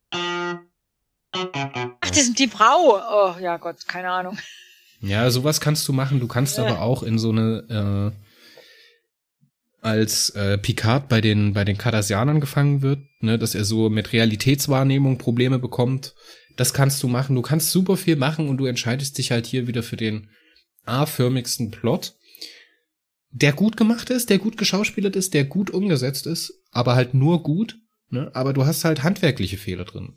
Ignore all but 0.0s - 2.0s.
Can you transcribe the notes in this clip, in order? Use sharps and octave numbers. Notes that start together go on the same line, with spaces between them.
F3
F#3
C#3
B2